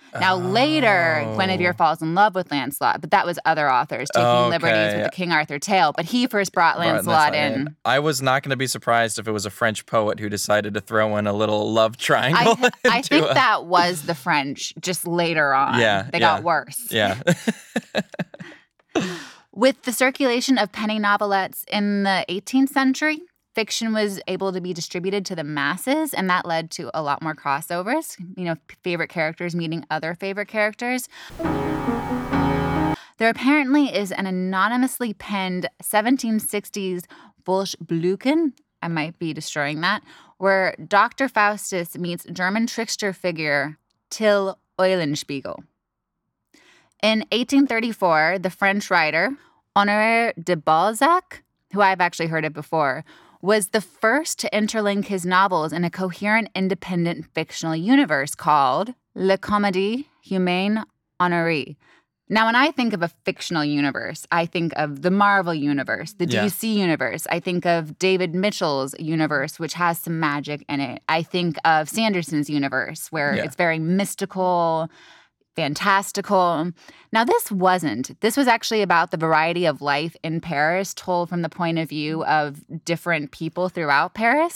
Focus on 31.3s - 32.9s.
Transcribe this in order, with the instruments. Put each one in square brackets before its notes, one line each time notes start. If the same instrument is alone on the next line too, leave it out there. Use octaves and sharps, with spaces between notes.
[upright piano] E4
[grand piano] E1 E2 C#3 [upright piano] D#4
[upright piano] D#4
A#3
B3
[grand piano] E1 E2 C#3 [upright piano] C#4
[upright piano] D#4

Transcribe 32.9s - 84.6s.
There apparently is an anonymously penned 1760s Volksblüten. I might be destroying that, where Dr. Faustus meets German trickster figure Till Eulenspiegel. In 1834, the French writer Honoré de Balzac, who I've actually heard of before, was the first to interlink his novels in a coherent, independent fictional universe called Le Comédie Humaine Honorée. Now, when I think of a fictional universe, I think of the Marvel universe, the Yeah. DC universe. I think of David Mitchell's universe, which has some magic in it. I think of Sanderson's universe, where Yeah. it's very mystical, fantastical. Now, this wasn't. This was actually about the variety of life in Paris, told from the point of view of different people throughout Paris.